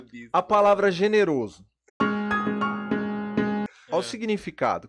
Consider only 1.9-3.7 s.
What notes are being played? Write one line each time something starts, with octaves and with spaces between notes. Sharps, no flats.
G#3 C#6 F6
D#6 G#6
G#3
C#6 F6
G#3
G#3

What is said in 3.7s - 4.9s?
Olha o É. significado.